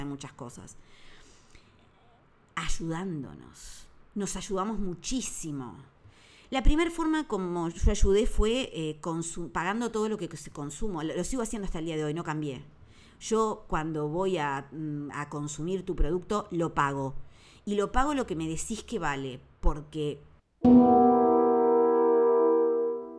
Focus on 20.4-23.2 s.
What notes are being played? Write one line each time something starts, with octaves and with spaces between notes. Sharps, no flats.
B3 E4 G4 A#4